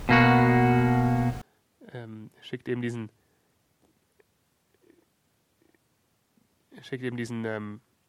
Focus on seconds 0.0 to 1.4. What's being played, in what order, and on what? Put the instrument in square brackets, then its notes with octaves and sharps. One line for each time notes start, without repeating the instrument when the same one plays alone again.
[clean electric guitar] B2 A#3 F#4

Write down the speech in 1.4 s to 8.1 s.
Ähm, schickt eben diesen, schickt eben diesen, ähm,